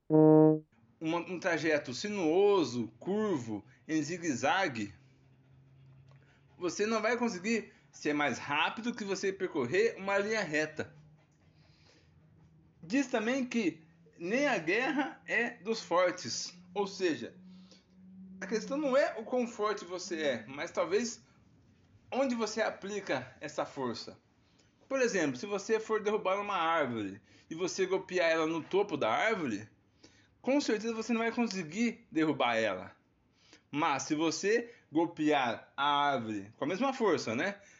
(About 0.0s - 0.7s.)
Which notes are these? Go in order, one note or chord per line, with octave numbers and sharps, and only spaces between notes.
D#3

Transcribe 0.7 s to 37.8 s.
um, um trajeto sinuoso, curvo, em zigue-zague, você não vai conseguir ser mais rápido que você percorrer uma linha reta. Diz também que nem a guerra é dos fortes, ou seja, a questão não é o quão forte você é, mas talvez onde você aplica essa força. Por exemplo, se você for derrubar uma árvore e você golpear ela no topo da árvore, com certeza você não vai conseguir derrubar ela. Mas se você golpear a árvore com a mesma força, né,